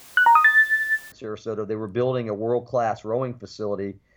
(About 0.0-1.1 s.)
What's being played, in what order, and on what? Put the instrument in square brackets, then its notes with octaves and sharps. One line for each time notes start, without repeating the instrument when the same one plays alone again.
[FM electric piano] F#6
A#5
D#6
A6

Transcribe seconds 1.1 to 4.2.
Sarasota. They were building a world class rowing facility,